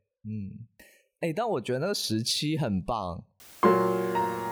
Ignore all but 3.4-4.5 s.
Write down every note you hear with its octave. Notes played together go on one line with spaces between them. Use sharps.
A#2 F#3 A#3 C6
A#5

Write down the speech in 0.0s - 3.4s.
嗯，哎、但我觉得那个十七很棒。